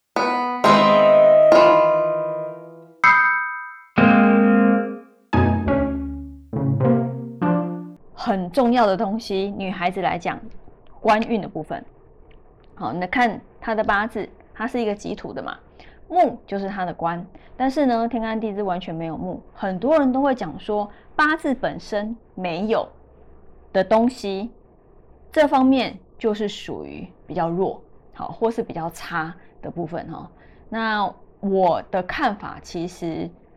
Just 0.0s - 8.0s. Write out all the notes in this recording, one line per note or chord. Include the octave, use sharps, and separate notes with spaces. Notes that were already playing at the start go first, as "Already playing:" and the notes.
B3
D#3 G#3 B3 C4 E5
E3 F4
B5 D#6 E6 G6 C7 C#7
G#3 A#3 C4
F#2 B2 A3 D#4 G#5
D2 C#4
A2 C#3
C3 A#3
F3 D4